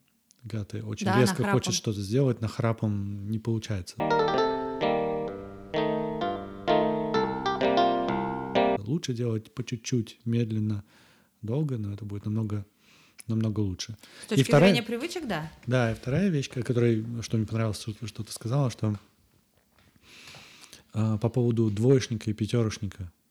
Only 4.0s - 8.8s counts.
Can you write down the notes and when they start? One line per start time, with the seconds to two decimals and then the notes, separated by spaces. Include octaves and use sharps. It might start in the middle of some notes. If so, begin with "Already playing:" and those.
Already playing: D#3 G3 A#3
4.11 A#4
4.19 A4
4.28 G4
4.34 C3 A4
4.81 D#3 G3 A#3
5.28 G2
5.74 D#3 A3 D#4
6.21 G2 F4
6.68 D#3 A3 D#4 F4
7.14 C2 A4
7.46 G4
7.61 C3 G3 A#3
7.77 F4
8.08 C2
8.55 C3 G3 A#3